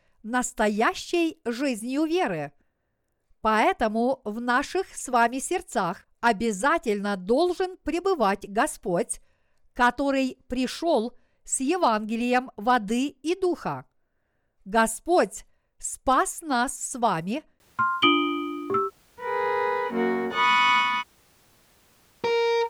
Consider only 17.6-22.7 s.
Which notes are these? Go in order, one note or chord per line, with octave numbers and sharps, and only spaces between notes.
C6 F6
D4 F4 D#6 D7 F#7 G7
G4 E6
G#4 A#4 B4
F#2 A#3 F#4
B5 C#6 D#6 F#6 A6
A#4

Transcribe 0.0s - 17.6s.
настоящей жизнью веры. Поэтому в наших с вами сердцах обязательно должен пребывать Господь, который пришел с Евангелием воды и духа. Господь спас нас с вами